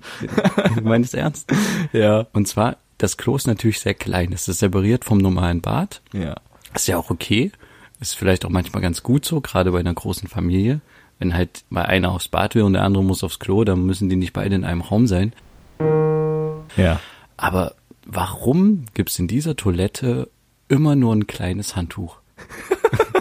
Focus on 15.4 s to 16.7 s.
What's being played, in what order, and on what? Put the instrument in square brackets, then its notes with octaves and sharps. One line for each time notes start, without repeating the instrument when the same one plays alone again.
[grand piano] D#3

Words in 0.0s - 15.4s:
Du meinst ernst? Ja. Und zwar, das Klo ist natürlich sehr klein. Es ist separiert vom normalen Bad. Ja. Ist ja auch okay. Ist vielleicht auch manchmal ganz gut so, gerade bei einer großen Familie. Wenn halt mal einer aufs Bad will und der andere muss aufs Klo, dann müssen die nicht beide in einem Raum sein.